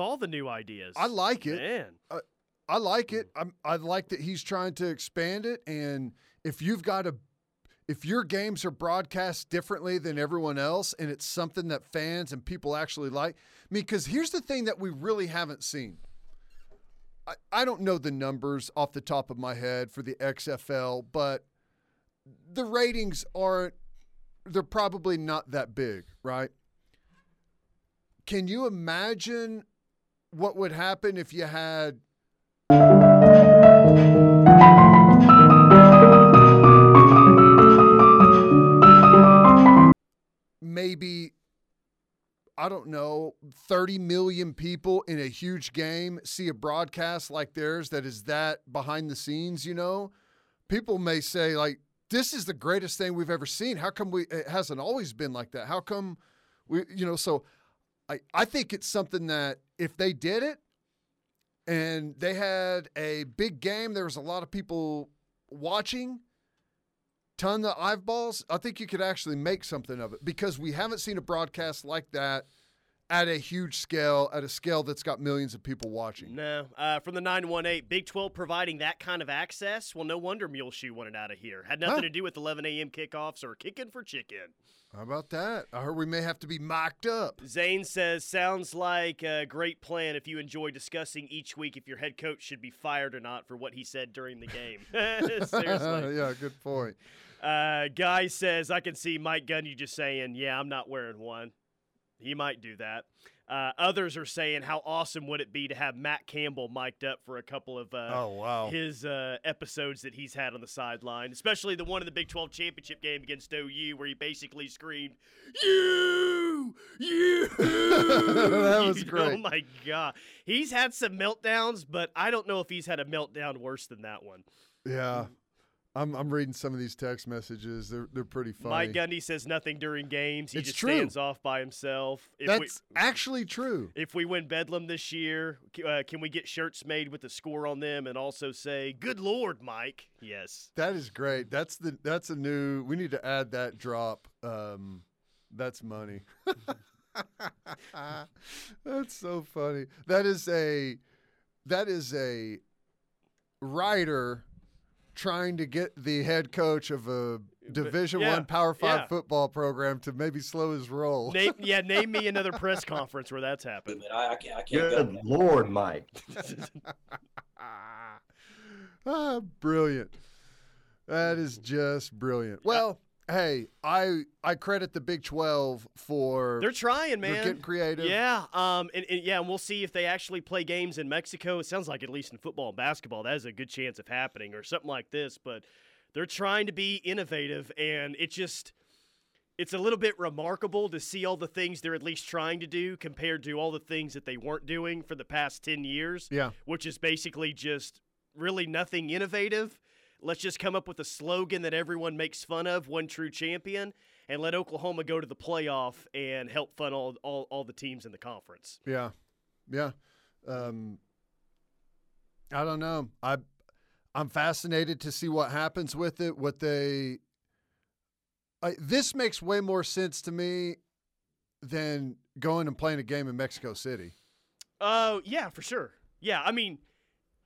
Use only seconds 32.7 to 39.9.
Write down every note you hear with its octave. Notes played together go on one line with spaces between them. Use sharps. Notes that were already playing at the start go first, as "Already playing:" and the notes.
Already playing: D3 F5
E5
G3
E5
A3 D#5
D#5
A3
E5
D#3
D#3
F3 F#5
B5
A2 C6
B5
B3
E6
D#3
D#6
G3 E6
D#6
A#3
D#6
B2 D#6
B2 D6
C#3 C#6
D6
D#6
F#3
E6
A3 E6
D#6
A3
D6
F#3 D#6
D3
G3 E6
D#6
G3
D6
C4 C6
B5
E3 C6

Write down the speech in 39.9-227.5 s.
maybe I don't know, 30 million people in a huge game see a broadcast like theirs that is that behind the scenes, you know? People may say like this is the greatest thing we've ever seen. How come we it hasn't always been like that? How come we you know, so I I think it's something that if they did it and they had a big game, there was a lot of people watching, ton of eyeballs, I think you could actually make something of it because we haven't seen a broadcast like that at a huge scale, at a scale that's got millions of people watching. no. Uh, from the 918, Big 12 providing that kind of access. Well, no wonder Muleshoe wanted out of here. Had nothing Huh? to do with 11 a.m. kickoffs or kicking for chicken. How about that? I heard we may have to be mocked up. Zane says, sounds like a great plan if you enjoy discussing each week if your head coach should be fired or not for what he said during the game. Seriously. yeah, good point. Uh, Guy says, I can see Mike Gundy just saying, yeah, I'm not wearing one. He might do that. Uh, others are saying, how awesome would it be to have Matt Campbell mic'd up for a couple of uh, Oh, wow. his uh, episodes that he's had on the sideline, especially the one in the Big 12 championship game against OU where he basically screamed, You! You! That was You great. Oh, my God. He's had some meltdowns, but I don't know if he's had a meltdown worse than that one. Yeah. I'm, I'm reading some of these text messages. They're, they're pretty funny. Mike Gundy says nothing during games. He It's just true. stands off by himself. If That's we, actually true. if we win Bedlam this year, uh, can we get shirts made with the score on them and also say, "Good Lord, Mike"? Yes. That is great. That's the that's a new. We need to add that drop. Um, that's money. that's so funny. That is a that is a writer trying to get the head coach of a Division yeah, One Power Five yeah. football program to maybe slow his roll. Name, yeah, name me another press conference where that's happened. I, I can't, I can't go. Good Lord, Mike. Ah, brilliant. That is just brilliant. Well, hey, I I credit the Big Twelve for They're trying, man. getting creative. Yeah, um, and, and yeah, and we'll see if they actually play games in Mexico. It sounds like at least in football and basketball, that is a good chance of happening or something like this. But they're trying to be innovative, and it just it's a little bit remarkable to see all the things they're at least trying to do compared to all the things that they weren't doing for the past 10 years. Yeah. Which is basically just really nothing innovative. Let's just come up with a slogan that everyone makes fun of, one true champion, and let Oklahoma go to the playoff and help fund all, all, all the teams in the conference. Yeah, yeah. Um, I don't know. I I'm fascinated to see what happens with it. What they I, this makes way more sense to me than going and playing a game in Mexico City. Oh, yeah, for sure. Yeah, I mean,